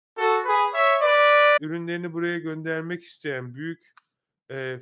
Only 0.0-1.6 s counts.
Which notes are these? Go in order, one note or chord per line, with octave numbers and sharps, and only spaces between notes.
F#4 A4
G#4 B4
C#5 E5
B4 D5